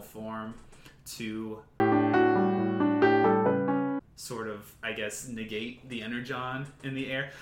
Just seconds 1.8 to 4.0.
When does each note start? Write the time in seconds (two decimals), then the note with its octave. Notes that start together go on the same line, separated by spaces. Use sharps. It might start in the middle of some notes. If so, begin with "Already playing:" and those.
Already playing: A2 G4
1.92 D4
2.14 A2 F#4
2.35 G3
2.58 A2
2.80 D4
3.02 A2 G4
3.24 G3 A4
3.45 C#3 B4
3.68 C#4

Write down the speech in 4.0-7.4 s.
sort of, I guess, negate the energon in the air.